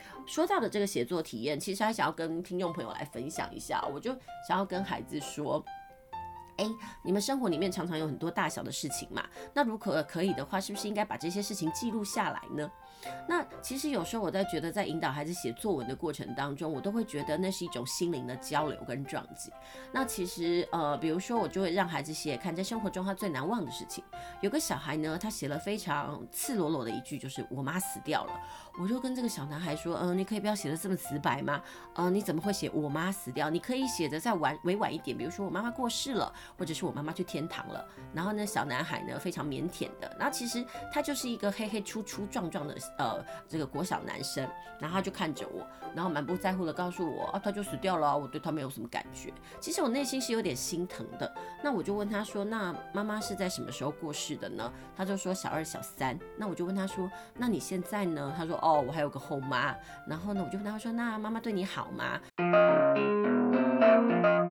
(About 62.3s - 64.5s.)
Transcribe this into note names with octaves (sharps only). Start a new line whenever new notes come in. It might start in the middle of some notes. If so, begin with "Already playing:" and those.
F3
D#5
C#3
G#3
B2
C4
A#3 E5
F3
D#5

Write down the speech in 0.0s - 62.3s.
说到的这个写作体验，其实还想要跟听众朋友来分享一下，我就想要跟孩子说。哎，你们生活里面常常有很多大小的事情嘛，那如果可以的话，是不是应该把这些事情记录下来呢？那其实有时候我在觉得，在引导孩子写作文的过程当中，我都会觉得那是一种心灵的交流跟撞击。那其实呃，比如说我就会让孩子写，看在生活中他最难忘的事情。有个小孩呢，他写了非常赤裸裸的一句，就是我妈死掉了。我就跟这个小男孩说，嗯、你可以不要写得这么直白吗？呃，你怎么会写我妈死掉？你可以写得再婉委婉一点，比如说我妈妈过世了。或者是我妈妈去天堂了，然后呢，小男孩呢非常腼腆的，然后其实他就是一个黑黑粗粗壮壮的呃这个国小男生，然后他就看着我，然后满不在乎的告诉我啊，他就死掉了，我对他没有什么感觉。其实我内心是有点心疼的。那我就问他说，那妈妈是在什么时候过世的呢？他就说小二小三。那我就问他说，那你现在呢？他说哦，我还有个后妈。然后呢，我就问他说，那妈妈对你好吗？